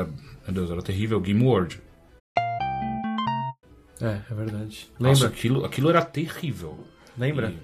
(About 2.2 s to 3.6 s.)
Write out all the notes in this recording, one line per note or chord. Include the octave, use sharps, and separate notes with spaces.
A#2 F5
C2 G5
A3
A3
C6
C3 A#5